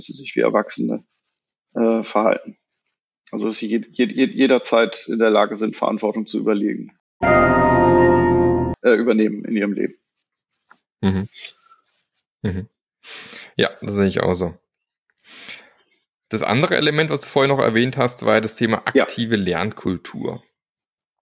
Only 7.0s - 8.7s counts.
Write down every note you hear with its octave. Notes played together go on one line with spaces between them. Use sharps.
E1 C3 F3 D#5 F5 A#5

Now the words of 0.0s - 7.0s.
sie sich wie Erwachsene äh, verhalten. Also dass sie je, je, jederzeit in der Lage sind, Verantwortung zu überlegen,